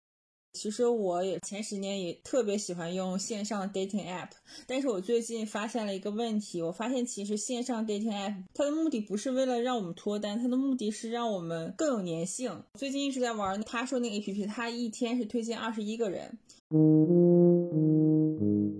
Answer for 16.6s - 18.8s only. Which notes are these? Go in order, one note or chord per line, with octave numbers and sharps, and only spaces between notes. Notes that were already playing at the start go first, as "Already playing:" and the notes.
D#3
F3
D#3
G#2